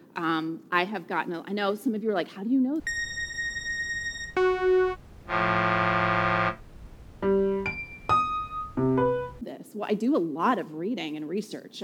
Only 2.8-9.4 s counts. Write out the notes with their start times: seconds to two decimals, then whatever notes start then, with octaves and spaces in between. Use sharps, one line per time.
2.87 A#6
4.37 F#4
5.28 A2 F3
7.22 G3
7.66 D7
8.09 D#6
8.77 C3
8.98 B4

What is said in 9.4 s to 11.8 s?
this? Well, I do a lot of reading and research.